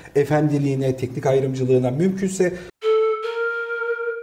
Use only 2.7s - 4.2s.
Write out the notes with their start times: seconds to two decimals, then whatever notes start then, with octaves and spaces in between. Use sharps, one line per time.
2.82 A4
3.23 A#4